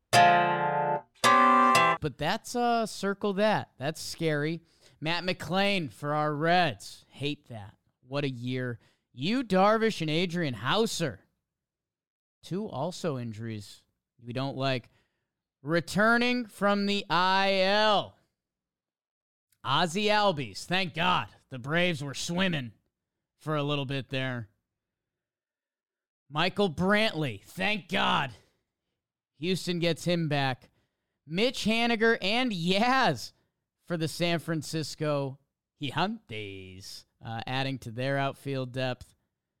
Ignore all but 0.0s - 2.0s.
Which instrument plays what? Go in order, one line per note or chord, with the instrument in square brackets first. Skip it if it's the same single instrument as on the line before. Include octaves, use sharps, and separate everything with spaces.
[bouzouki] D3 F3 G#3
[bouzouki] B3 C#4 [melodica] G4 C5 D5
[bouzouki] E3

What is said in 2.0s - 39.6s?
but that's uh circle that. That's scary. Matt McLain for our Reds. Hate that. What a year. Yu Darvish and Adrian Houser. Two also injuries we don't like. Returning from the IL. Ozzie Albies. Thank God. The Braves were swimming for a little bit there. Michael Brantley. Thank God. Houston gets him back. Mitch Haniger and Yaz for the San Francisco Gigantes, uh, adding to their outfield depth.